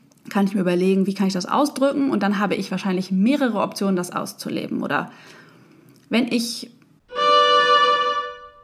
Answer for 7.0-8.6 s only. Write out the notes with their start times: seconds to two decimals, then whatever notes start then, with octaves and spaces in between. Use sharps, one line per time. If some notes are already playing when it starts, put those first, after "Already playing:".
7.14 B4 D5